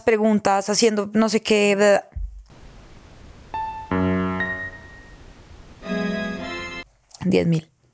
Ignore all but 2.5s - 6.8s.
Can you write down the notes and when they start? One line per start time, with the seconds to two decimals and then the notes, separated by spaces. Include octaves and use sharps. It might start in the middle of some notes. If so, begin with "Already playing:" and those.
3.54 A5
3.91 F#2
4.40 A#6
5.81 F#3 G#3 B3 E5 D#6 G#6
6.39 F2 F3 F4 C6 E6 A6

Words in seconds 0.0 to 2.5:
preguntas, haciendo no sé qué, bla,